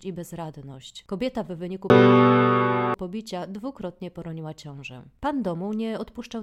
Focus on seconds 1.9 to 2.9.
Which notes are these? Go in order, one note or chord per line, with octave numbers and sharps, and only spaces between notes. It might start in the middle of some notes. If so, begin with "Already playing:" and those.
Already playing: B2 G3 B3 A4